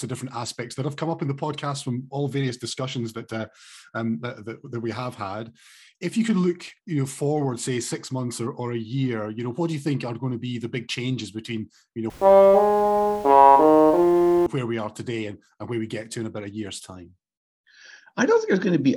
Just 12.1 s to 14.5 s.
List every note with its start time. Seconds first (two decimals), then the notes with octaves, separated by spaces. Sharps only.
12.22 G3
12.56 G#3
13.24 C#3
13.59 D#3
13.93 F3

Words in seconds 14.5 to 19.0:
where we are today and, and where we get to in about a year's time? I don't think there's going to be.